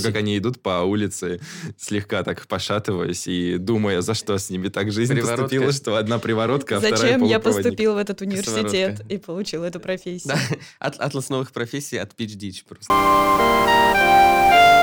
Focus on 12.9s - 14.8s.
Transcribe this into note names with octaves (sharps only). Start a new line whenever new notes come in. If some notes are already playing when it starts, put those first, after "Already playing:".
Already playing: E3 G3 D4 C6
A#2 G3 A#3 E4 C6
A#5
C3 G3 C4 F4 G5
G2 D3 F5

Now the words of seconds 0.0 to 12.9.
как они идут по улице, слегка так пошатываясь и думая, за что с ними так жизнь Приворотка. поступила, что одна приворотка, а вторая Зачем я поступил в этот университет Косоворотка. и получил эту профессию? Да, ат- атлас новых профессий от PhD просто.